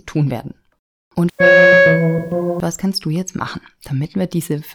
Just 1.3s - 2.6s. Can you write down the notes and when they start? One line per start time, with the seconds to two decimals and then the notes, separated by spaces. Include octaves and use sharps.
1.40 F3 C#5
1.86 E3
2.32 F3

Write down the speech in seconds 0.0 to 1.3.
tun werden. Und